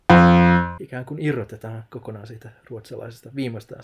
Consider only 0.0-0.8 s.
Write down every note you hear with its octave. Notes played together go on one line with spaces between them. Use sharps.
F2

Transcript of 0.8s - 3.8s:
ikään kuin irrotetaan kokonaan siitä ruotsalaisesta viimeistään